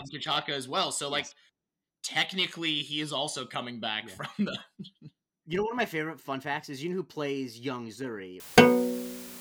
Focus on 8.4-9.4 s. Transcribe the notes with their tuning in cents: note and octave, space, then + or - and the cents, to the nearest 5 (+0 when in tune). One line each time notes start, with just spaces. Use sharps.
F#3 +0 B3 -10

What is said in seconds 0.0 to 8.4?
T'Chaka as well. So like technically he is also coming back yeah. from the you know, one of my favorite fun facts is you know who plays young Zuri,